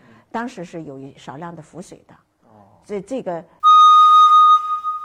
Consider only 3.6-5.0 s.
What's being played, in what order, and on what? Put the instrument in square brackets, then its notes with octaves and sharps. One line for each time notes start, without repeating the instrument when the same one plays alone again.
[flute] D#6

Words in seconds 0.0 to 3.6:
当时是有少量的腹水的。哦，所以这个。